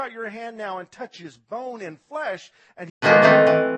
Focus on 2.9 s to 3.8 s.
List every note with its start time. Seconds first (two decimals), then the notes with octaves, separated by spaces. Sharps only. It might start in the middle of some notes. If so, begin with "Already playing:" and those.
3.02 D3 D#3 F3 G#3 A#3 B3
3.22 D#3 E3 A3 C4 D#4
3.47 E3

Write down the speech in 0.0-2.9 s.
out your hand now and touch his bone and flesh, and